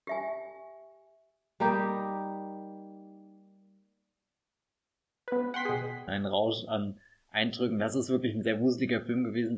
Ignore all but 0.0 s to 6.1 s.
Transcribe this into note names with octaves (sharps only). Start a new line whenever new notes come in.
G4 E5 G#5
G3 A#3 D#4 G4
B3 B4
F#5 G5 C6 B6
B2 G#4